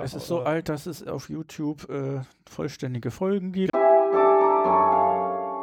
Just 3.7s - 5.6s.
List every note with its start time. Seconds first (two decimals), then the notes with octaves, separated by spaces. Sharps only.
3.73 E4 G4 E5 G#5
4.13 D4 A4 G#5 D6
4.41 A#5 D6
4.64 F#2 C#4 A4
4.92 F5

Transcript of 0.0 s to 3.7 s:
es ist so Äh, alt, dass es auf YouTube äh, vollständige Folgen gibt.